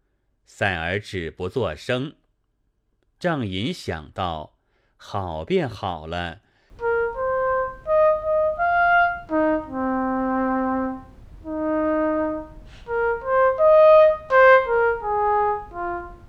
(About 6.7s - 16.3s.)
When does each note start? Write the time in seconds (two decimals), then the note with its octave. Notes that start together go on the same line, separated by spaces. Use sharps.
6.81 A#4
7.17 C5
7.87 D#5
8.24 D#5
8.60 F5
9.31 D#4
9.67 C4
11.45 D#4
12.88 A#4
13.24 C5
13.60 D#5
14.31 C5
14.67 A#4
15.03 G#4
15.74 F4